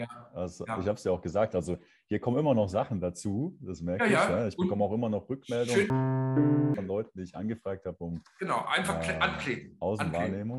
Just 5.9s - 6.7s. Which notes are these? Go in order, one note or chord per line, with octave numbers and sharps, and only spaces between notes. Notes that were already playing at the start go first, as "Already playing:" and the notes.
Already playing: C3
D3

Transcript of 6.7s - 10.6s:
von Leuten, die ich angefragt habe, um genau, einfach äh, ankleben. Außenwahrnehmung.